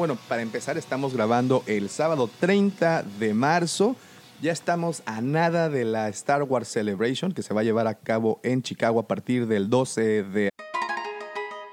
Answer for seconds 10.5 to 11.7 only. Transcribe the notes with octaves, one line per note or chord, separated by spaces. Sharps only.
D#5
F4 B5
A#5
F4 G#5
A#5
G#4
D#5
G#4 B5
D#5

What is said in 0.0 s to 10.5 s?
bueno, para empezar estamos grabando el sábado 30 de marzo. Ya estamos a nada de la Star Wars Celebration que se va a llevar a cabo en Chicago a partir del 12 de